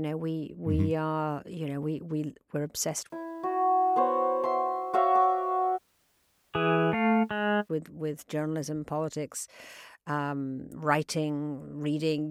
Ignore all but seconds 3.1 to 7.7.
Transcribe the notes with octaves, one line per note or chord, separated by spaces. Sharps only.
E4
F#4
B3 C5 C#5
E5 C6
F#4 C#5 E5 F5
D6
E3 G#4
A3 F5
G#3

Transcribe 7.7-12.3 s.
with with journalism, politics, um, writing, reading.